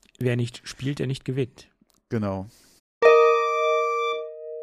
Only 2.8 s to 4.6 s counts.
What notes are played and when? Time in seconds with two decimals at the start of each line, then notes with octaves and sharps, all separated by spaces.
3.02 A#4 D#5 D6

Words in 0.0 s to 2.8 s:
Wer nicht spielt, der nicht gewinnt. Genau.